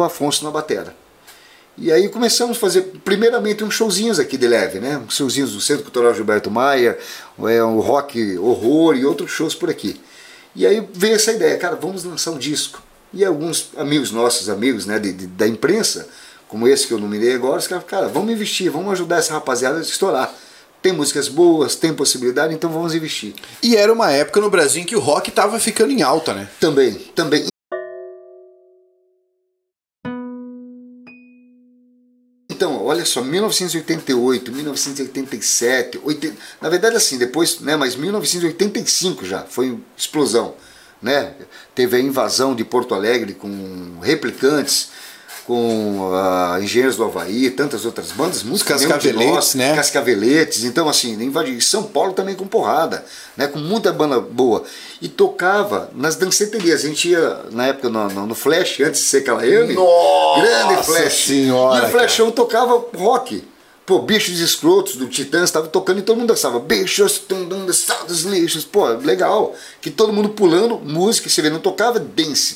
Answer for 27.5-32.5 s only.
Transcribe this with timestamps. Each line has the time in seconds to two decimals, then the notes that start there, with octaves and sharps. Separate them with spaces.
27.72 F#4 C5 D#5 E5 D6
30.05 B3
31.07 D#7